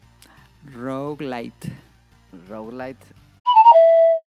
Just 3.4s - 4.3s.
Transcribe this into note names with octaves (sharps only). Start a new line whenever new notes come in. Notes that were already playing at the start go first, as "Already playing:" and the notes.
B5
A5
A#5
E5